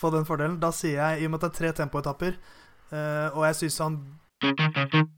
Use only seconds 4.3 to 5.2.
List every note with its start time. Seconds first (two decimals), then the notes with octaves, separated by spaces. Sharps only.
4.43 C#3
4.59 D#3
4.76 C#3
4.93 D#3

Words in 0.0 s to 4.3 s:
Få den fordelen. Da sier jeg, i og med at det er tre tempoetapper, eh, og jeg syns han